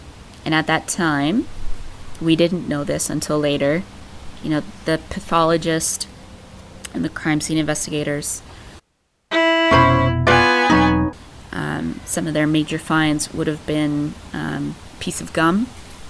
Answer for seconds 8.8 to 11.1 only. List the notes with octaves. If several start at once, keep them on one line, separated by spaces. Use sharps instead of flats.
E4
F1 B2 C#4 C5 B5
B3 F4 B4 D5 G#5
E1 F#3 C4 D#4 C#5